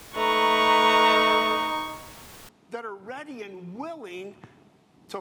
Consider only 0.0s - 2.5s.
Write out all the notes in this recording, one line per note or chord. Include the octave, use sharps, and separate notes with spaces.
A3 D#4 B4 A#5 C#6